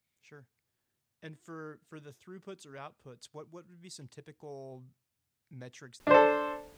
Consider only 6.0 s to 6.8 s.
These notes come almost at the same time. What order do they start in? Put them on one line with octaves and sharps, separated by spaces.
D4 C5 A4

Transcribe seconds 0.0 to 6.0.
Sure. And for for the throughputs or outputs what what would be some typical metrics